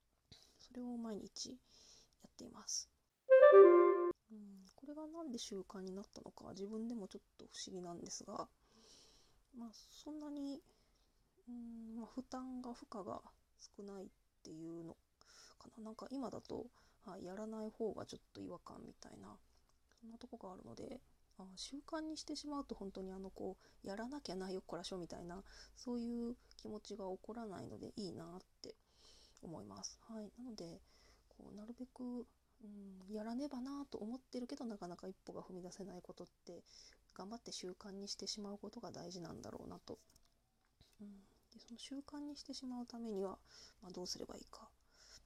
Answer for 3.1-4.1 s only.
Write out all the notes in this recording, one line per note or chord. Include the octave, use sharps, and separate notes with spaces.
C5
D5
G4
F4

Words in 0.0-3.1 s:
それを毎日やっています。